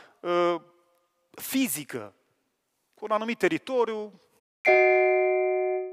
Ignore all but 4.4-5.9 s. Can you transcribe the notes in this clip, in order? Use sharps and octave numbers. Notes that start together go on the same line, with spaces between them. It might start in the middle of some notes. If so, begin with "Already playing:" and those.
F#4 D#5 F#5 C7 D7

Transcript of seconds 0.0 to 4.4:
uh, fizică, cu un anumit teritoriu,